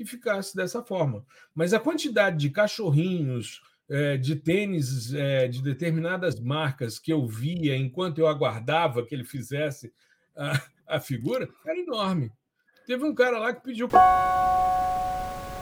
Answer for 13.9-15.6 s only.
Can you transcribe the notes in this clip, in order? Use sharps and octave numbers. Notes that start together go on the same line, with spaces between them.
C#5 F#5